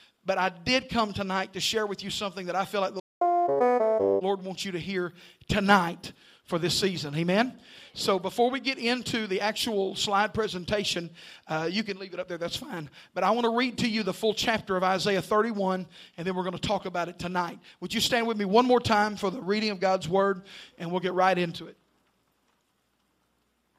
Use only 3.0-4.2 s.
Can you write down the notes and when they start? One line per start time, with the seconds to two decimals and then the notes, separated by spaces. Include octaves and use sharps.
3.21 F4
3.48 C#3
3.60 B3
3.80 A3
3.99 G2